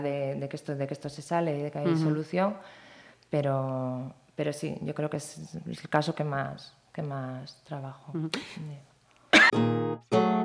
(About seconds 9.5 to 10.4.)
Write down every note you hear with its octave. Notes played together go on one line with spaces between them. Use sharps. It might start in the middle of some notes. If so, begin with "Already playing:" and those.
A#2 D#3 G#4
F#3 A3 G#4